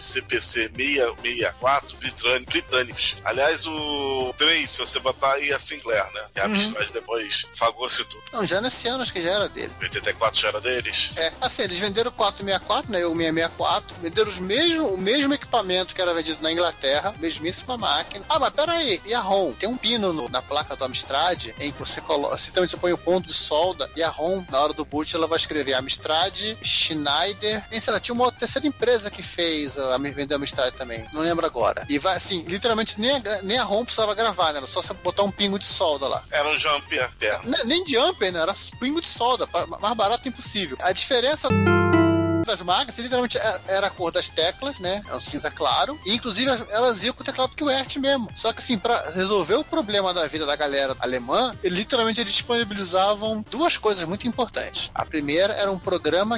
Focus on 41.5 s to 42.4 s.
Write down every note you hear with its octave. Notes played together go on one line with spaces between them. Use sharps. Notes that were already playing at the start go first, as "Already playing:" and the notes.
Already playing: G2 E3 G3 A4
F4
E4